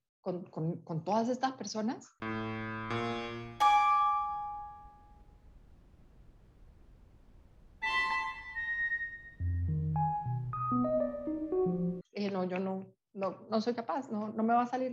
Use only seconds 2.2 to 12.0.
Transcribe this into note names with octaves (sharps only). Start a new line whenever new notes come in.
A2
A#2
G#5 D6
A5 C6 B6
A#6
F2
D#3
G#5
B2
D#6
B3
D#5
D5
D#4
F#4
F3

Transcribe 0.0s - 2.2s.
¿Con, con, con todas estas personas?